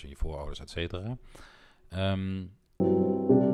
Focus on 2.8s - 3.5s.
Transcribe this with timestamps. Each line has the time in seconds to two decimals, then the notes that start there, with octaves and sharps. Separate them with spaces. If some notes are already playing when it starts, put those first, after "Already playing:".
Already playing: G2 F#3 C4 E4
3.29 C3 G3 D4